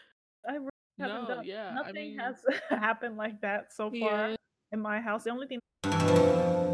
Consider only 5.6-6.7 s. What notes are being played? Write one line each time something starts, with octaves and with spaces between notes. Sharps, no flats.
G2
E3
B2
F3
F2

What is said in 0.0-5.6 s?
I really haven't No, done yeah. nothing I mean, has happened like that so far Yeah. in my house. The only thing